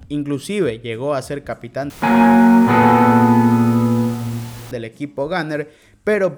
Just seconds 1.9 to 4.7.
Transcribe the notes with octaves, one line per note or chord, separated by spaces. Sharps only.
F#3 A#3 G#5
A#2 B3 G#4 A4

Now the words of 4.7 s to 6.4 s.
del equipo Gunner, pero